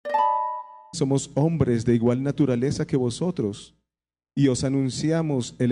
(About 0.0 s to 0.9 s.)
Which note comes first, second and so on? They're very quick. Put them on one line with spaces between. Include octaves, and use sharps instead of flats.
D5 D#5 A5 B5